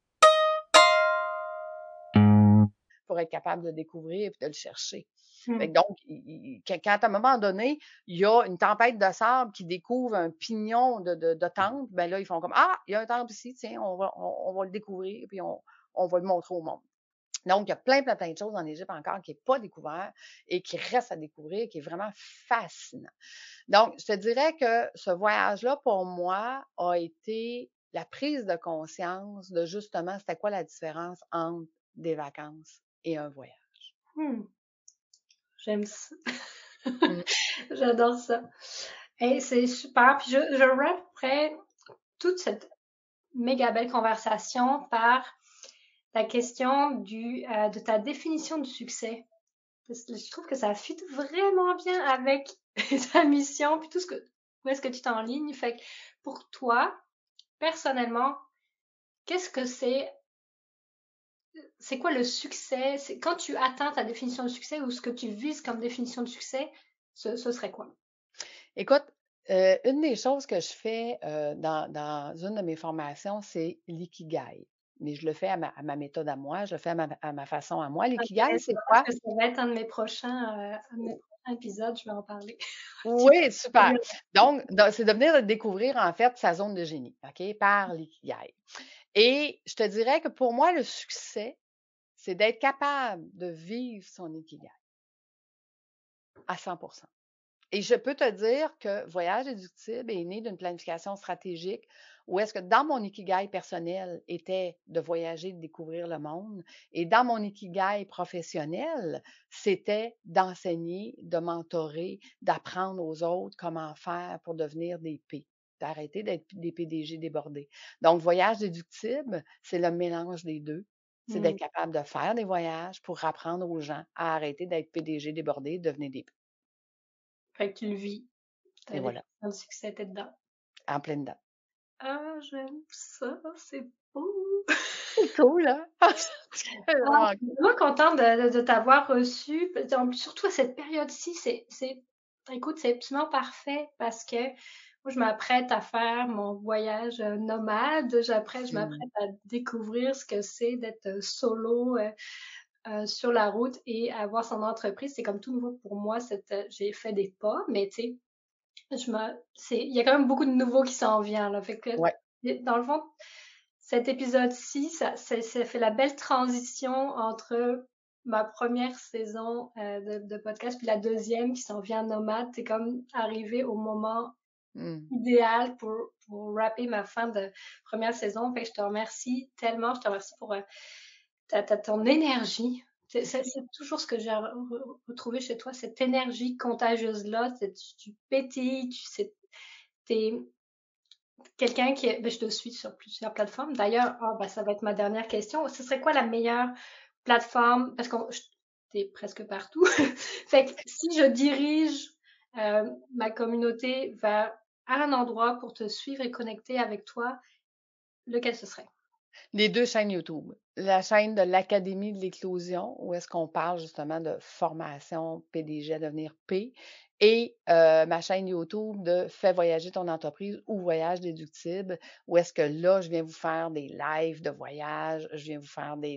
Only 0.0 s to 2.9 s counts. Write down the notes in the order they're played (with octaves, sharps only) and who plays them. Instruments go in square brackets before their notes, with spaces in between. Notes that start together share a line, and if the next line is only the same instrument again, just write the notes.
[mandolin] D#5
D#5 F5 C6
[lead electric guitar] G#2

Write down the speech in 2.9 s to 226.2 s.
pour être capable de le découvrir et de le chercher. Mmh. donc, quand à un moment donné, il y a une tempête de sable qui découvre un pignon de, de, temple, ben là, ils font comme Ah, il y a un temple ici, tiens, on va, on, va le découvrir, puis on, on va le montrer au monde. Donc, il y a plein, plein, plein de choses en Égypte encore qui n'est pas découvert et qui reste à découvrir, qui est vraiment fascinant. Donc, je te dirais que ce voyage-là, pour moi, a été la prise de conscience de justement c'était quoi la différence entre des vacances et un voyage. Mmh. J'aime ça. Mmh. J'adore ça. Et c'est super. Puis je, je toute cette méga belle conversation par la question du, euh, de ta définition du succès. je trouve que ça fit vraiment bien avec ta mission, puis tout ce que, où est-ce que tu t'enlignes. Fait que pour toi, personnellement, qu'est-ce que c'est c'est quoi le succès? Quand tu atteins ta définition de succès ou ce que tu vises comme définition de succès, ce, serait quoi? Écoute, euh, une des choses que je fais euh, dans, dans, une de mes formations, c'est l'ikigai. Mais je le fais à ma, à ma, méthode à moi, je le fais à ma, à ma façon à moi. L'ikigai, c'est quoi? ça va être un de mes prochains, euh, épisodes, je vais en parler. oui, super. Donc, c'est de venir découvrir en fait sa zone de génie, OK, par l'ikigai. Et je te dirais que pour moi, le succès, c'est d'être capable de vivre son ikigai à 100 Et je peux te dire que Voyage éductible est né d'une planification stratégique où est-ce que dans mon ikigai personnel était de voyager, de découvrir le monde, et dans mon ikigai professionnel, c'était d'enseigner, de mentorer, d'apprendre aux autres comment faire pour devenir des P d'arrêter d'être des PDG débordés. Donc, voyage déductible, c'est le mélange des deux. C'est d'être mmh. capable de faire des voyages pour apprendre aux gens à arrêter d'être PDG débordés et devenir des Fait que tu le vis. Et voilà. Le succès, t'es dedans. En pleine date. Ah, j'aime ça, c'est beau. C'est cool, hein? ah, je suis vraiment contente de, de, t'avoir reçu. Surtout à cette période-ci, c'est, écoute, c'est absolument parfait parce que moi, je m'apprête à faire mon voyage euh, nomade. J'apprête, je m'apprête à découvrir ce que c'est d'être euh, solo euh, euh, sur la route et avoir son entreprise. C'est comme tout nouveau pour moi. j'ai fait des pas, mais tu sais, je me, c'est, il y a quand même beaucoup de nouveaux qui s'en viennent. Là. Fait que, dans le fond, cet épisode-ci, ça, ça, ça, fait la belle transition entre ma première saison euh, de, de, podcast puis la deuxième qui s'en vient nomade. C'est comme arrivé au moment Mmh. idéal pour, pour rapper ma fin de première saison. Fait je te remercie tellement. Je te remercie pour euh, ta, ton énergie. C'est toujours ce que j'ai retrouvé chez toi, cette énergie contagieuse-là. Tu, tu pétilles, tu t'es quelqu'un qui est, ben, je te suis sur plusieurs plateformes. D'ailleurs, oh, ben, ça va être ma dernière question. Ce serait quoi la meilleure plateforme? Parce que t'es presque partout. fait que si je dirige euh, ma communauté vers un endroit pour te suivre et connecter avec toi, lequel ce serait? Les deux chaînes YouTube. La chaîne de l'Académie de l'éclosion, où est-ce qu'on parle justement de formation PDG à devenir P, et euh, ma chaîne YouTube de Fais voyager ton entreprise ou Voyage déductible, où est-ce que là, je viens vous faire des lives de voyage, je viens vous faire des,